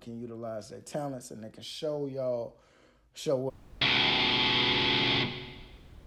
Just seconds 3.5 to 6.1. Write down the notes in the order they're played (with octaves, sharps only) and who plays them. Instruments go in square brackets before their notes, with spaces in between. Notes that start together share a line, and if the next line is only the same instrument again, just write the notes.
[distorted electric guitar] C#2 B2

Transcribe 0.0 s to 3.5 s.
can utilize their talents and they can show y'all, show